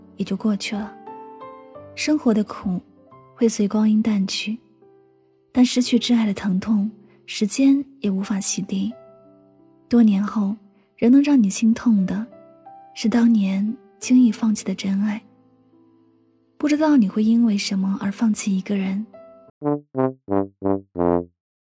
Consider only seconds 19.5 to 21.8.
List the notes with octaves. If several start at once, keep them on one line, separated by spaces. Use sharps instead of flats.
D3
C3
G2
G2
F2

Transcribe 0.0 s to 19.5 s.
也就过去了。生活的苦会随光阴淡去，但失去挚爱的疼痛，时间也无法洗涤。多年后，仍能让你心痛的，是当年轻易放弃的真爱。”不知道你会因为什么而放弃一个人，